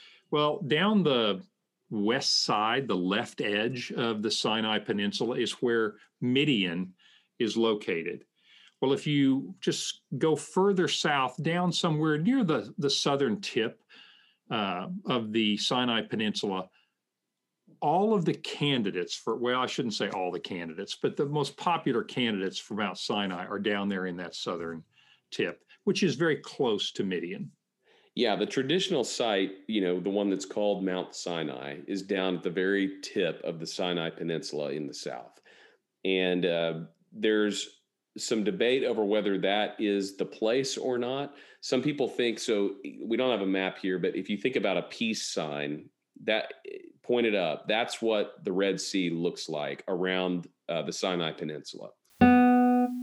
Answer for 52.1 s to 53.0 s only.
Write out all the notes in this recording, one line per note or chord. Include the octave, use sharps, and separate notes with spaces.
B3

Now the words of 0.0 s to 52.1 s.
Well, down the west side, the left edge of the Sinai Peninsula, is where Midian is located. Well, if you just go further south, down somewhere near the, the southern tip uh, of the Sinai Peninsula, all of the candidates for, well, I shouldn't say all the candidates, but the most popular candidates for Mount Sinai are down there in that southern tip, which is very close to Midian. Yeah, the traditional site, you know, the one that's called Mount Sinai, is down at the very tip of the Sinai Peninsula in the south. And uh, there's some debate over whether that is the place or not. Some people think so. We don't have a map here, but if you think about a peace sign that pointed up, that's what the Red Sea looks like around uh, the Sinai Peninsula.